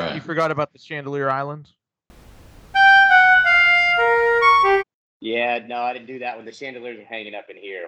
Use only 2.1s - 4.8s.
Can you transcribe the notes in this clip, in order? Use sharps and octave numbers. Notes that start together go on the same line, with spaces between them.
G5
F#5
F5
A#4
C#6
G4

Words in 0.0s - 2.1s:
Alright. You forgot about the Chandeleur Islands.